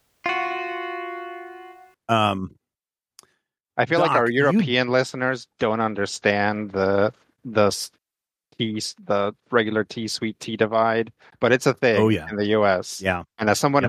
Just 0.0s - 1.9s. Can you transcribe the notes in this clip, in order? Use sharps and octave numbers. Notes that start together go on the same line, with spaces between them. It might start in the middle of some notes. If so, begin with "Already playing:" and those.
F4 F#4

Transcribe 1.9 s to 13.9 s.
Um, I feel like Doc, our you- European listeners don't understand the the s- tea, the regular tea sweet tea divide, but it's a thing Oh, yeah. in the U.S. yeah, And as someone Yeah.